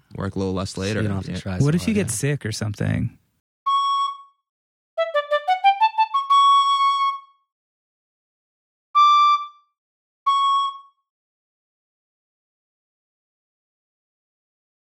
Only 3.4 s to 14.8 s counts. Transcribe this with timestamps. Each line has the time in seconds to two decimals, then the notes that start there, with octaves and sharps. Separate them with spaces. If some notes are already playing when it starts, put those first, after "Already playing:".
3.66 C#6
4.98 E5
5.14 D5
5.31 D5
5.48 F#5
5.64 G5
5.80 A5
5.97 A5
6.14 C#6
6.30 C#6
8.95 D6
10.27 C#6